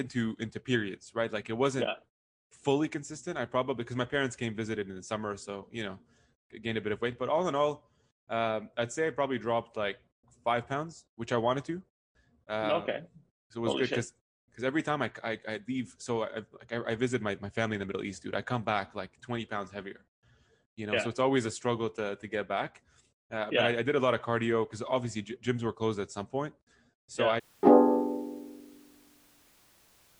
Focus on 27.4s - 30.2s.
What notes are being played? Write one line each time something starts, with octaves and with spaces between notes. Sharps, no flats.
B3 D4 F4 G4 G#4